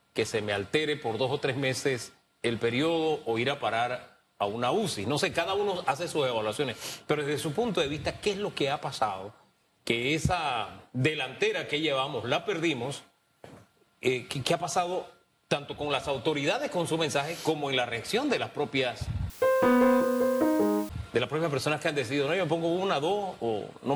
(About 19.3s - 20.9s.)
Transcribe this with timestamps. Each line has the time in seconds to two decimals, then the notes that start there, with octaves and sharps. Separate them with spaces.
19.42 C5
19.62 B3
19.81 C5
20.01 B3
20.20 C5
20.41 D#4
20.59 G#3